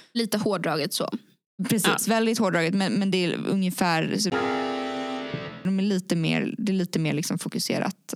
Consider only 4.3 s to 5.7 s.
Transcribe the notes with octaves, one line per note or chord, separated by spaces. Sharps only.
A3 C4 D4 F4 G#4 A#4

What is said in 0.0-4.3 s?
Lite hårdraget så. Precis, väldigt hårdraget men, men det är ungefär så